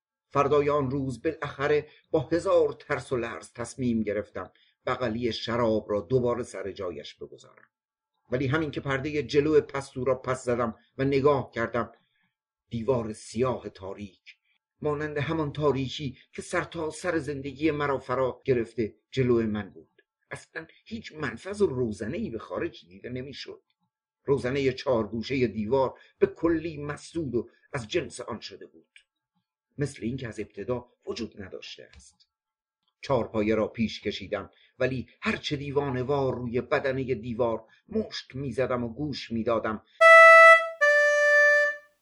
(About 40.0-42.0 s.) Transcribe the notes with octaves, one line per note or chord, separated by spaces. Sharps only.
E5
D5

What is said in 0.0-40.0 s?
فردای آن روز بالاخره با هزار ترس و لرز تصمیم گرفتم بغلی شراب را دوباره سر جایش بگذارم. ولی همین که پرده جلو پستو را پس زدم و نگاه کردم دیوار سیاه تاریک مانند همان تاریکی که سر تا سر زندگی مرا فرا گرفته جلو من بود. اصلا هیچ منفذ و روزنه ای به خارج دیده نمی‌شد. روزنه چهارگوشه دیوار به کلی مسدود و از جنس آن شده بود. مثل اینکه از ابتدا وجود نداشته است. چارپایه را پیش کشیدم ولی هرچه وار روی بدنه دیوار مشت می‌زدم و گوش می‌دادم